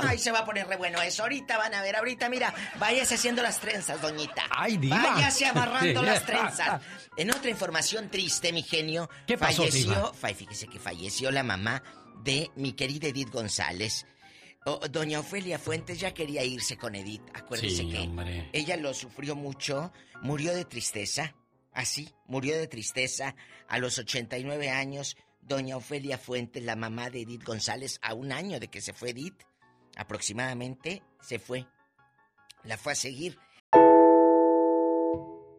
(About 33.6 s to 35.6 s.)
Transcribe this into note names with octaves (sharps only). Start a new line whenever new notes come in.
E4 G#4 B4 E5 A5